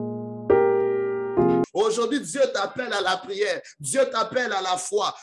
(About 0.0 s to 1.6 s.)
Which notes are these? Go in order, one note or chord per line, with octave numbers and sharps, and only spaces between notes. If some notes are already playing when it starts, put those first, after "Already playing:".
Already playing: A#2 G#3
G4 A#4
C3 F3 A#3 F4 G#4